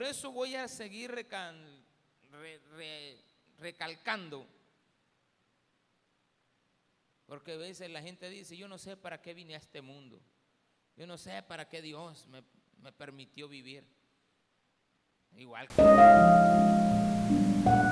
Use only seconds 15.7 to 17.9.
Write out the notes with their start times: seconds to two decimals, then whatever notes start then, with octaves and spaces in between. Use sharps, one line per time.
15.79 G#3 C#4 D#5
15.98 F5
16.17 F3
16.54 G#3 C#4
16.91 A#2
17.30 G3 B3 D4
17.66 A#2 F#5